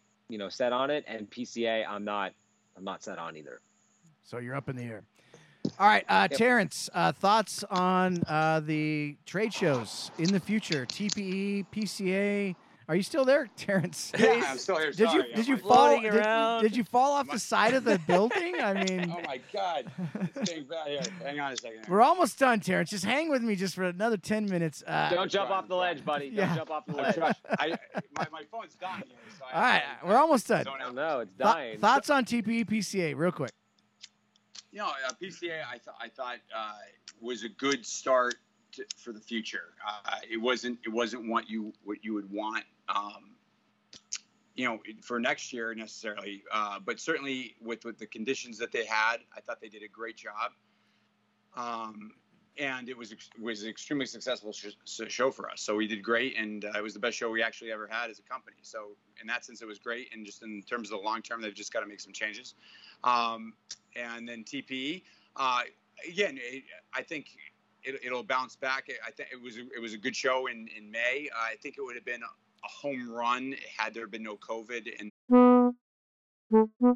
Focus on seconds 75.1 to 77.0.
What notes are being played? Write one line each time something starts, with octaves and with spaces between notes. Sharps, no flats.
B3
A3
B3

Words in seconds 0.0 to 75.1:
You know, set on it, and PCA, I'm not. I'm not set on either. So you're up in the air. All right, uh. Terrence, uh, thoughts on uh, the trade shows in the future? TPE, PCA. Are you still there, Terrence? Yeah, I'm still here. Sorry. Did you did you I'm fall? Did, around. did you fall off the side of the building? I mean, oh my God, it's bad here. Hang on a second. we're almost done, Terrence. Just hang with me just for another ten minutes. Uh, Don't jump off the ledge, buddy. Don't Yeah. jump off the ledge. I, my, my phone's dying here. So I all right, have to- we're almost done. zone Oh, out. no, it's Th- dying. thoughts on TPE, PCA, real quick. You know, uh, PCA, I, th- I thought uh, was a good start for the future. Uh, it wasn't it wasn't what you what you would want, um, you know, for next year necessarily. Uh, but certainly with with the conditions that they had, I thought they did a great job. Um, and it was was an extremely successful sh- show for us. So we did great, and uh, it was the best show we actually ever had as a company. So in that sense, it was great. And just in terms of the long term, they've just got to make some changes. Um, and then TPE, uh, again, it, I think it, it'll bounce back. I think it was it was a good show in in May. I think it would have been a home run had there been no COVID and